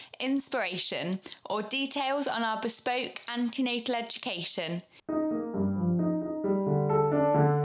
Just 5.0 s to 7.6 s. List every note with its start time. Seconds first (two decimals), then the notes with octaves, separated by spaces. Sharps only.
5.09 D#4
5.31 A#3
5.54 G2
5.76 F3
5.99 D#4
6.22 D#4
6.44 G3
6.66 D3
6.89 A4
7.12 D4
7.34 D3